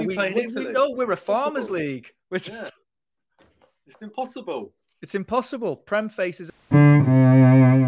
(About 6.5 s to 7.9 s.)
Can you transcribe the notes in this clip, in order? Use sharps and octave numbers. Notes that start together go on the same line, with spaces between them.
D3
C3